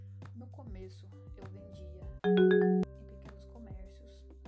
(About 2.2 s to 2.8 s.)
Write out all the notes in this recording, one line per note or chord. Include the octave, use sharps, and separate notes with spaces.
F#3 G#4
F#4
G#4
F#3